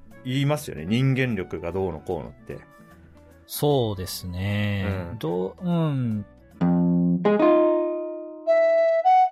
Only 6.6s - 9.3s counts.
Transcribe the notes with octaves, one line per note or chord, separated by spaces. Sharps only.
F2
G#3 G#4
D#4 F4
E5
F#5